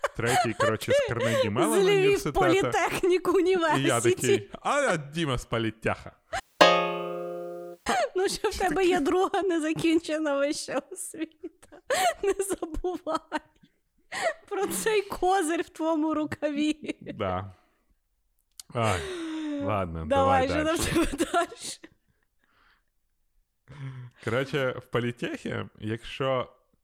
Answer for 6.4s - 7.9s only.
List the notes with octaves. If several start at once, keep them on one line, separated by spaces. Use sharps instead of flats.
F3 G#4 C#5 D#5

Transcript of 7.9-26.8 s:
Ну, що в тебе є друга незакінчена вища освіта. Не забувай про цей козир в твоєму рукаві. Да. Ай, ладно, Давай давай, же нам далі. тебе. Коротше, в політехі, якщо